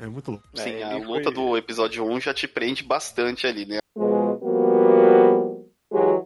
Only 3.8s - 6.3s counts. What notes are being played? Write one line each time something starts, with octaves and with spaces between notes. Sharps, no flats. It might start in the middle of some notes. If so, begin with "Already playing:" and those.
B2 F3 G#3
F3 G3 A#3 B3 F#4
E3 F#3 G#3 F#4 G4